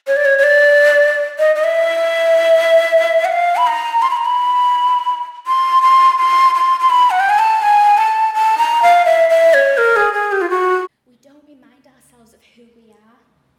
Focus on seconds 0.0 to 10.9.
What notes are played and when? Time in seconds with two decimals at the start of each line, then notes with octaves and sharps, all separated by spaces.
0.07 C#5
0.17 D5
0.25 C#5
0.38 C#5
0.43 D5
1.39 D#5
1.56 D#5
1.64 E5
3.25 F#5
3.32 F5
3.57 B5
3.67 A#5
4.02 C6
4.11 B5
4.17 A#5
4.25 B5
5.47 C6
5.83 C6
6.18 C6
6.55 C6
6.80 C6
6.90 B5
7.11 F#5
7.20 G5
7.30 G#5
7.39 A5
7.62 G#5
7.98 A5
8.34 A5
8.58 A#5
8.82 F5
9.05 E5
9.30 E5
9.54 C#5
9.78 A#4
9.96 G#4
10.13 G#4
10.32 G4
10.41 F4
10.50 F#4